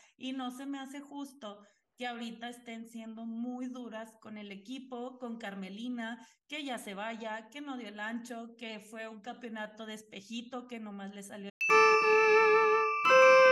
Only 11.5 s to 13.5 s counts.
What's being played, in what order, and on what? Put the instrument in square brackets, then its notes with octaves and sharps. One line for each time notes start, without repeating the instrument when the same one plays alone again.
[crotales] E7
[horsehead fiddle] A4 [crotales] D6 D7
[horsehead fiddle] A4
[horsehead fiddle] C5 [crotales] E6 E7
[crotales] D6 D7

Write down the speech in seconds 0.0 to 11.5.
y no se me hace justo que ahorita estén siendo muy duras con el equipo, con Carmelina, que ya se vaya, que no dio el ancho, que fue un campeonato de espejito, que nomás le salió